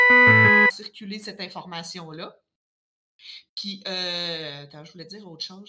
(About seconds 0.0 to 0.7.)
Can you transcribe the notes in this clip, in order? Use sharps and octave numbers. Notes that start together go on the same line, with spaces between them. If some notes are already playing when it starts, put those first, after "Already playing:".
Already playing: B4 B5
B3
A2
G#3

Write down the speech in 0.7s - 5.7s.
circuler cette information-là. Puis, euh, attends, je voulais dire autre chose,